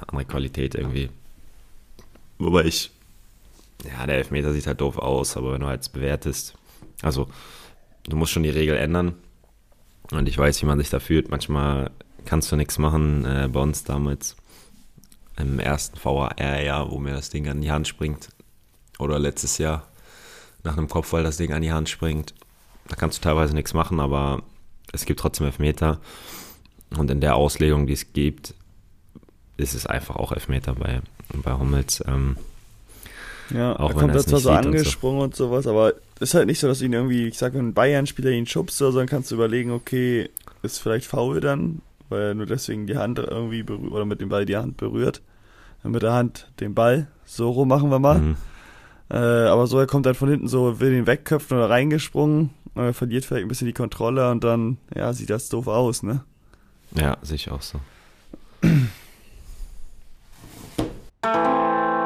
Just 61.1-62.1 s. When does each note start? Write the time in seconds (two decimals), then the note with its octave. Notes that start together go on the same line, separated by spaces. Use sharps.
61.23 A3
61.34 E3
61.45 C4